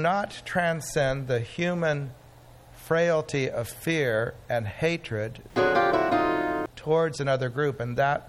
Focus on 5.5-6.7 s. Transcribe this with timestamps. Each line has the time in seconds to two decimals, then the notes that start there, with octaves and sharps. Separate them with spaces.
5.56 F2 D3 F#3 F#4 G#4
5.75 F4 G4
5.93 E4 F#4
6.11 D#4 F4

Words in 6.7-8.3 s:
towards another group, and that